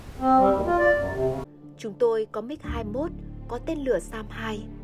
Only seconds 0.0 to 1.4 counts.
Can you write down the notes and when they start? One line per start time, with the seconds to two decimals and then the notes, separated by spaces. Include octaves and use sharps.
0.19 C4
0.38 G3
0.53 D#2
0.65 F4
0.78 D5
0.95 F#2
1.10 C3
1.28 C#3